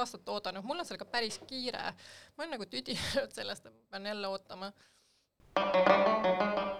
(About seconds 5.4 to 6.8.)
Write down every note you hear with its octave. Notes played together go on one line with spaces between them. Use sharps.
G3
F#3
G#3
G3
A3
F#3
G#3
G3